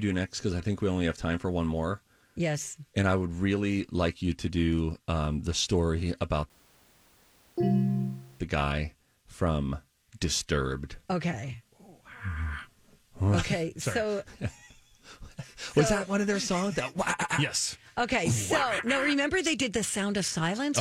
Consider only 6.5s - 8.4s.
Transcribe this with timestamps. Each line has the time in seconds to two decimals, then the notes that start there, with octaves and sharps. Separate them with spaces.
7.58 F4
7.60 C3
7.63 G3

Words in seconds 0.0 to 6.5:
do next? Because I think we only have time for one more. Yes. And I would really like you to do um, the story about